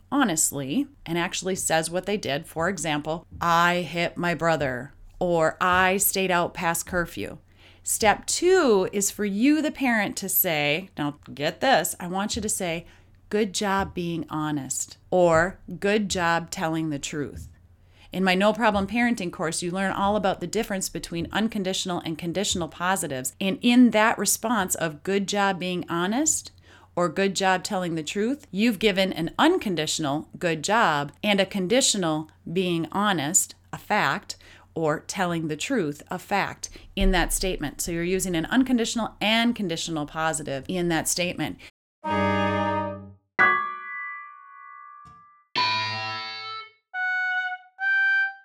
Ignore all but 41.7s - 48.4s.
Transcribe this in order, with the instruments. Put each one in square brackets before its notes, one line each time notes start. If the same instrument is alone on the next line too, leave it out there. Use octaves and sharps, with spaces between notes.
[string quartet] G2 G#4 [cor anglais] D#4 [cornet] D5 [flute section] A#5
[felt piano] C#6 D6 F#6 G#6 B6
[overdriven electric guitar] A4 B5
[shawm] F#5
G5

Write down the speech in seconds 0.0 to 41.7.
honestly, and actually says what they did, for example, I hit my brother or I stayed out past curfew. Step two is for you, the parent, to say, now get this, I want you to say, good job being honest or good job telling the truth. In my No Problem Parenting course, you learn all about the difference between unconditional and conditional positives. And in that response of good job being honest, or good job telling the truth, you've given an unconditional good job and a conditional being honest, a fact, or telling the truth, a fact, in that statement. So you're using an unconditional and conditional positive in that statement.